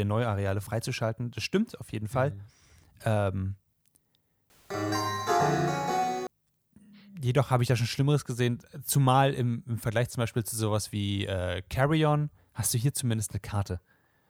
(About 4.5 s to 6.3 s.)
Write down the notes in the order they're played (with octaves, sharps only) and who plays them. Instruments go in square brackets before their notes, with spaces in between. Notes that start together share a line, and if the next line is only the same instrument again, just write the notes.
[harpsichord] G#2 G3
G5 A#5 C6
G3 D4 F4 G#4 A4
F2 D3 E3
C#4
B3 F#4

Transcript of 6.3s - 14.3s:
jedoch habe ich da schon Schlimmeres gesehen, zumal im, im, Vergleich zum Beispiel zu sowas wie äh, Carry-On hast du hier zumindest eine Karte.